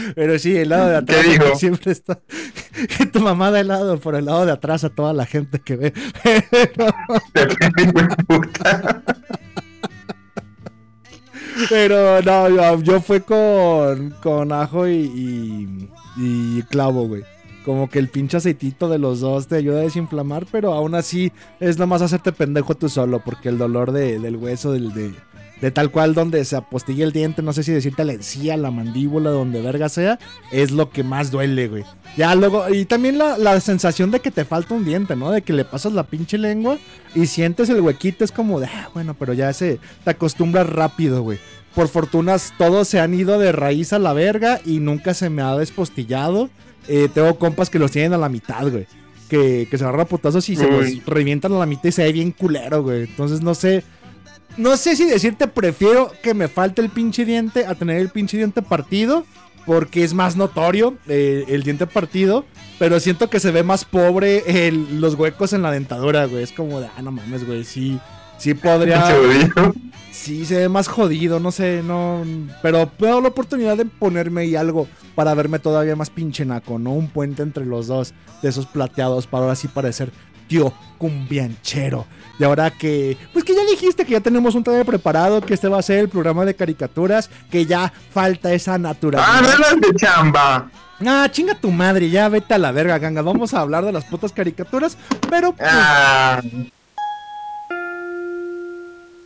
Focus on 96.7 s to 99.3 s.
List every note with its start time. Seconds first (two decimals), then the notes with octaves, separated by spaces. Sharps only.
96.98 G#5
97.70 F4